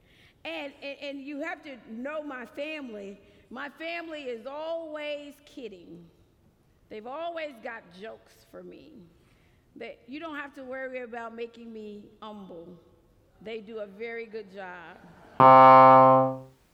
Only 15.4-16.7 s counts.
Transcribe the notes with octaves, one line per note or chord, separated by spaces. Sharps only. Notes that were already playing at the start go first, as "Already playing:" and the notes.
Already playing: C3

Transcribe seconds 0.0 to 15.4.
And, and, and you have to know my family. My family is always kidding. They've always got jokes for me that you don't have to worry about making me humble. They do a very good job